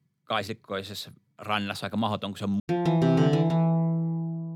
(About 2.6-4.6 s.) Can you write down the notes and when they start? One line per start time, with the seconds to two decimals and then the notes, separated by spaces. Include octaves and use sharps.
2.69 F3
2.85 E3
3.02 C3
3.17 D3
3.33 E3
3.50 E3